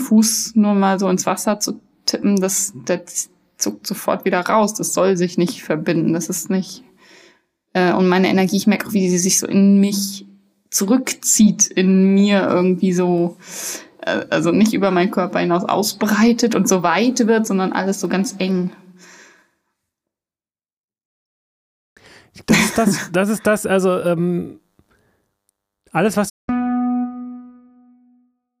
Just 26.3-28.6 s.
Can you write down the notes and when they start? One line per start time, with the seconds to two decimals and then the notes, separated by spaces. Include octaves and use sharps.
26.49 B3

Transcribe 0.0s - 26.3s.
Fuß nur mal so ins Wasser zu tippen, das, der zuckt sofort wieder raus. Das soll sich nicht verbinden. Das ist nicht. Äh, und meine Energie, ich merke auch, wie sie sich so in mich zurückzieht, in mir irgendwie so, äh, also nicht über meinen Körper hinaus ausbreitet und so weit wird, sondern alles so ganz eng. Das ist das, das ist das, also ähm, alles, was